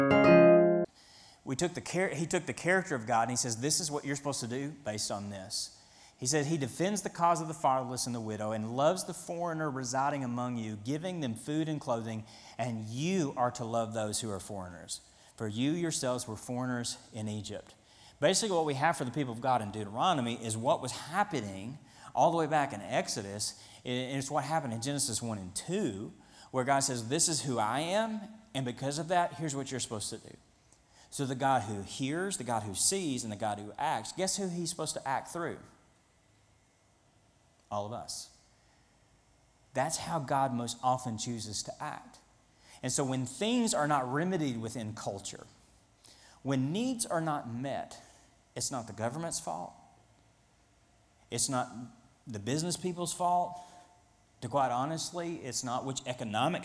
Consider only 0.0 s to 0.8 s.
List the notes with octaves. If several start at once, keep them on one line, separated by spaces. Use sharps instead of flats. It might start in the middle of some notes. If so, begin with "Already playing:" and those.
Already playing: C#3 C#5
G#3 F5
F3 D#5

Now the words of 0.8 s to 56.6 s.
we took the char- he took the character of God and he says, This is what you're supposed to do based on this. He said, He defends the cause of the fatherless and the widow and loves the foreigner residing among you, giving them food and clothing, and you are to love those who are foreigners. For you yourselves were foreigners in Egypt. Basically, what we have for the people of God in Deuteronomy is what was happening all the way back in Exodus. and It's what happened in Genesis 1 and 2, where God says, This is who I am, and because of that, here's what you're supposed to do. So the God who hears, the God who sees, and the God who acts, guess who he's supposed to act through? All of us. That's how God most often chooses to act. And so when things are not remedied within culture, when needs are not met, it's not the government's fault. It's not the business people's fault. To quite honestly, it's not which economic